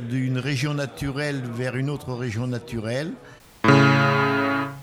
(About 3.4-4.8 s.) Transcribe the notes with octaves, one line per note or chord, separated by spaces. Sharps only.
A2 C#3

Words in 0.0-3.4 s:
d'une région naturelle vers une autre région naturelle.